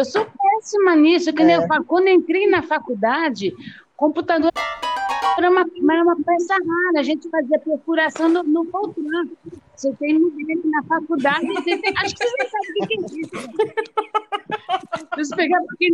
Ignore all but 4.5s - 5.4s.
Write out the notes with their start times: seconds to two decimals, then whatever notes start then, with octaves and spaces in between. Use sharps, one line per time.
4.56 D5 E5 F5 A#5
4.82 C#5 D#5 B5
4.96 G5
5.09 C#5 G#5 A#5 C#6
5.22 A#4 G5 B5 C#6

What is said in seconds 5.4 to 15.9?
era uma, era uma peça rara. A gente fazia procuração no, no Fortran. Você tem um na faculdade, tem, acho que você não sabe o que é isso. Você pegava aquele